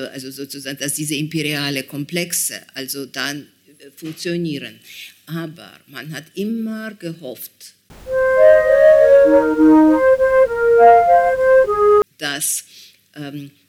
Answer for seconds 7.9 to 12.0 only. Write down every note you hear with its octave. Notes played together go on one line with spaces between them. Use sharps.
C5
D#5
C#5
A#4
D#4
D#4
C5
C5
A#4
F5
C5
C5
G#4